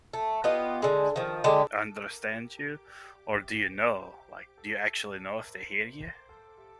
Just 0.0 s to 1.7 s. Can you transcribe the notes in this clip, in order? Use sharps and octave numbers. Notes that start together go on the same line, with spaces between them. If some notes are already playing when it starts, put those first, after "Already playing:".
A3
B3 F4 G4 D#5
D3 G#3
D#3 F3
D3 G#3 G4